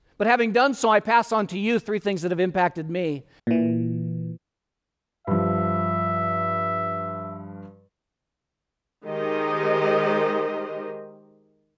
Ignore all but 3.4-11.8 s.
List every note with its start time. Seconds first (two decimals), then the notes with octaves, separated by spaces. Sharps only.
3.47 A#2 E3
5.27 G2 F3 E5
9.05 D#3 G#3 G4 A#4 C5 D#5